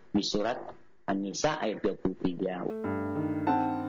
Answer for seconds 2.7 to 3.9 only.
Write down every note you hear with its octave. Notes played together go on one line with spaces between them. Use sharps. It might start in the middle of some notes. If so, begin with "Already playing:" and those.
Already playing: A3
G2
D#3
C4 F#5 A5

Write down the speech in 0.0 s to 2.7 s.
di surat An-Nisa ayat 23.